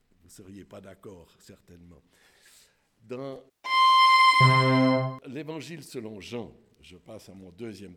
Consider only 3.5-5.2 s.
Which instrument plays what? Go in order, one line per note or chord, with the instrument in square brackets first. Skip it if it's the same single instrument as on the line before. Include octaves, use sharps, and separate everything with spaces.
[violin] C6
[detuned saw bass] C3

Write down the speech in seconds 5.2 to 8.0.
l'Évangile selon Jean, je passe à mon deuxième